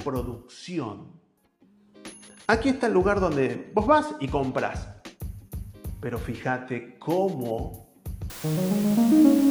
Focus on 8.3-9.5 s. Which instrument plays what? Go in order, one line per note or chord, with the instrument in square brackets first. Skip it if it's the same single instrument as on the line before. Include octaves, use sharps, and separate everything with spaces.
[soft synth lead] D#3
F#3
G#3
G#3
A#3
D#4
C#4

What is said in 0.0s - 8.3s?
producción. Aquí está el lugar donde vos vas y compras. Pero fíjate cómo